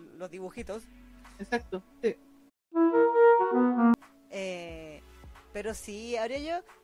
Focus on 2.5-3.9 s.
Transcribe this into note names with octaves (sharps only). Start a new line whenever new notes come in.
E4
A#4
A#4
F#4
B3
A#3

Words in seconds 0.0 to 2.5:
los dibujitos. Exacto, sí.